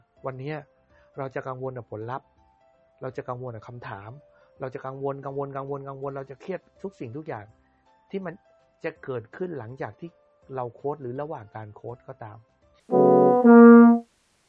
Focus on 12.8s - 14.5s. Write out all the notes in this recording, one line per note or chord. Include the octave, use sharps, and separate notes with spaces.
C#3 F#3 A3 B3
A#3